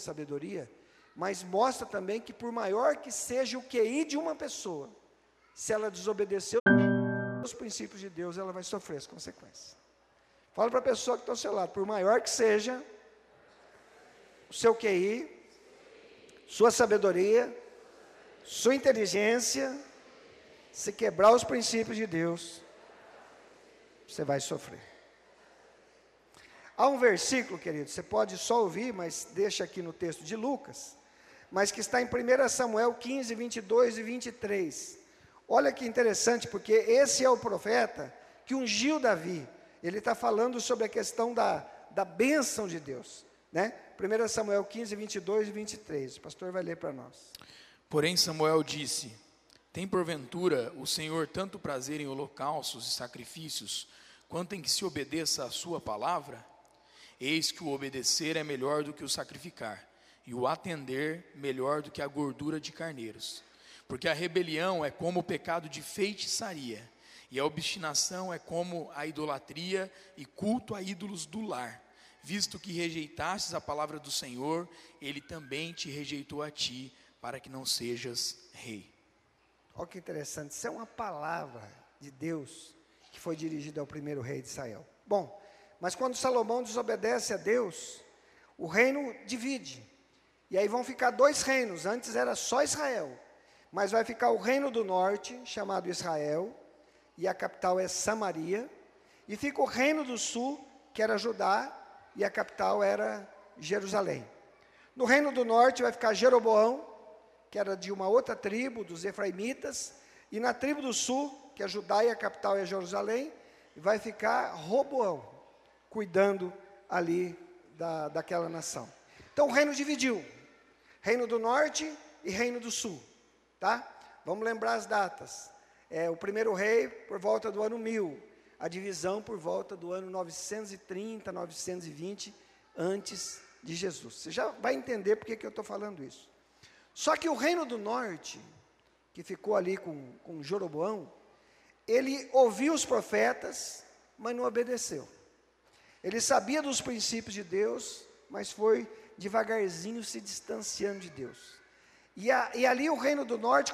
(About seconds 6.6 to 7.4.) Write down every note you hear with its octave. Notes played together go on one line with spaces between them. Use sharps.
B2 G3 G6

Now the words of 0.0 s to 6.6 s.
sabedoria, mas mostra também que, por maior que seja o QI de uma pessoa, se ela desobedecer